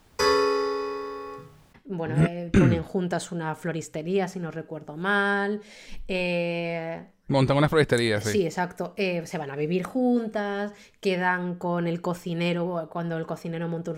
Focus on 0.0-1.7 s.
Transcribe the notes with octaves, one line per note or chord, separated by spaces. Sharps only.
C#4 G#4 A4 B4